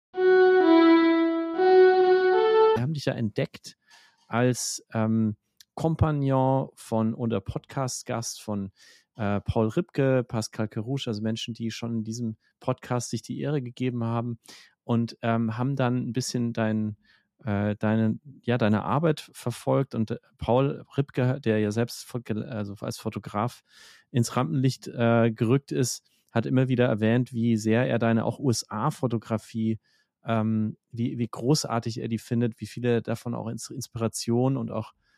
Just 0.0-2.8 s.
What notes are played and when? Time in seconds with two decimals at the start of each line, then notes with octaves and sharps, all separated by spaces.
0.16 F#4
0.63 E4
1.56 F#4
2.03 F#4
2.35 A4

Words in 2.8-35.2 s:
Wir haben dich ja entdeckt als ähm, Kompagnon von oder Podcast-Gast von äh, Paul Ripke, Pascal Kerouche, also Menschen, die schon in diesem Podcast sich die Ehre gegeben haben und ähm, haben dann ein bisschen dein, äh, deine, ja, deine Arbeit verfolgt und äh, Paul Ripke, der ja selbst also als Fotograf ins Rampenlicht äh, gerückt ist, hat immer wieder erwähnt, wie sehr er deine auch USA-Fotografie ähm, wie, wie großartig er die findet, wie viele davon auch Inspiration und auch